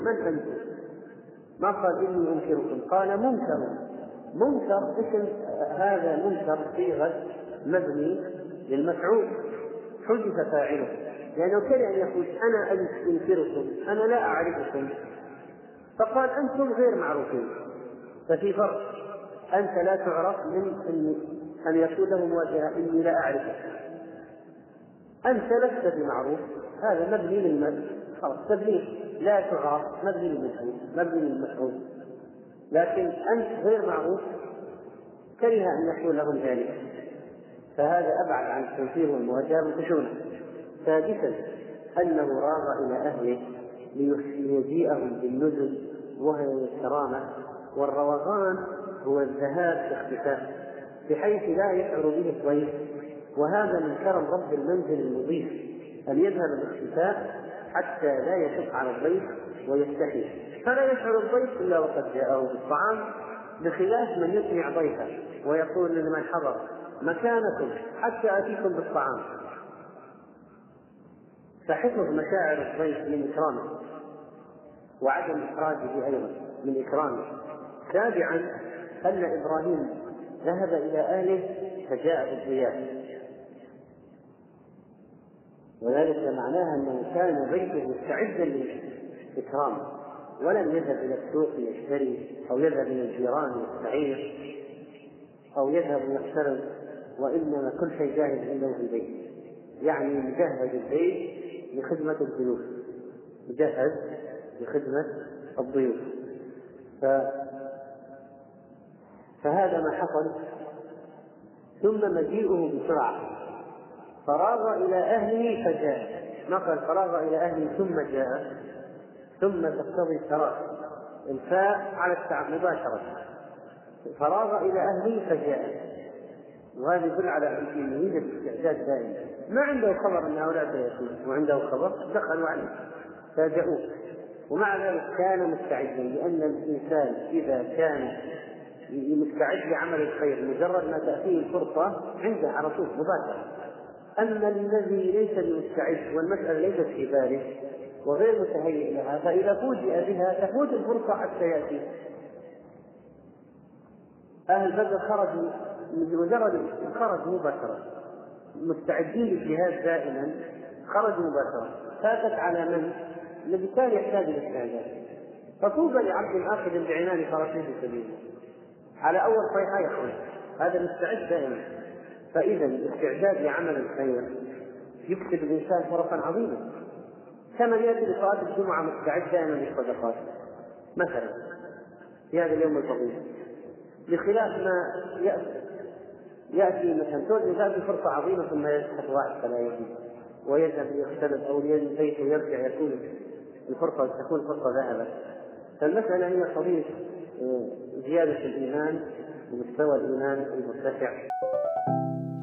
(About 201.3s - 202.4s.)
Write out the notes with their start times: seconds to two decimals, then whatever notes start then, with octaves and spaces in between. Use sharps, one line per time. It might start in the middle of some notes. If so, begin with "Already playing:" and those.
Already playing: F#5
201.42 C5
201.53 D5
201.64 E5
201.76 F#5
201.87 C3 E3 E5 G5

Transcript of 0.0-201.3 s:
من أنتم؟ ما قال إني أنكركم قال منكر منكر اسم هذا منكر صيغة مبني للمفعول. حذف فاعله. لأنه كره أن يقول أنا أنكركم أنا لا أعرفكم. فقال أنتم غير معروفين. ففي فرق. أنت لا تعرف من أن يكون له مواجهة. إني لا أعرفك أنت لست بمعروف. هذا مبني للمبني خلاص تبنيه لا تعرف. مبني للمفعول مبني للمفعول لكن أنت غير معروف. كره أن يكون لهم ذلك. فهذا أبعد عن التنفير والمواجهة والخشونة سادسا أنه راغ إلى أهله ليجيئهم بالنزل وهي الكرامة والروغان هو الذهاب باختفاء بحيث لا يشعر به الضيف وهذا من كرم رب المنزل المضيف أن يذهب باختفاء حتى لا يشق على الضيف ويستحي. فلا يشعر الضيف إلا وقد جاءه بالطعام بخلاف من يطمع ضيفه ويقول لمن حضر مكانكم حتى آتيكم بالطعام. فحفظ مشاعر الضيف من إكرامه وعدم إخراجه أيضا من إكرامه. سابعا أن إبراهيم ذهب إلى أهله فجاء بالضياء. وذلك معناها أنه كان بيته مستعدا للإكرام ولم يذهب إلى السوق ليشتري أو يذهب إلى الجيران يستعير أو يذهب يقترب وإنما كل شيء جاهز عنده في البيت. يعني مجهز البيت لخدمة الضيوف مجهز. لخدمة الضيوف. ف... فهذا ما حصل. ثم مجيئه بسرعة. فراغ إلى أهله فجاء. ما قال فراغ إلى أهله ثم جاء. ثم تقتضي التراخ الفاء على التعب مباشرة. فراغ إلى أهله فجاء. وهذا يدل على أن يوجد استعداد دائما. ما عنده خبر أن هؤلاء سيأتون؟ وعنده خبر؟ دخلوا عليه. فاجأوه. ومع ذلك كان مستعدا لأن الإنسان إذا كان مستعد لعمل الخير مجرد ما تأتيه الفرصة عنده على طول مباشرة. أما الذي ليس بمستعد والمسألة ليست في باله وغير متهيئ لها فإذا فوجئ بها تفوت الفرصة حتى يأتي. أهل بدر خرجوا مجرد خرج مباشرة. مستعدين للجهاد دائما خرجوا مباشرة. فاتت على من؟ كان يحتاج إلى استعداد فطوبى لعبد آخذ بعنان فرسه في سبيله؟ على أول صيحة يخرج هذا مستعد دائما. فإذا الاستعداد لعمل الخير يكسب الإنسان فرصا عظيمة كما يأتي لصلاة الجمعة مستعد دائما للصدقات. مثلا في هذا اليوم الفضيل بخلاف ما يأتي يأتي مثلا تأتي فرصة عظيمة ثم يسحب واحد فلا يأتي ويذهب ليختلف أو ليبيت ويرجع يكون الفرصة تكون فرصة ذهبت فالمسألة هي قضية آه، زيادة الإيمان ومستوى الإيمان المرتفع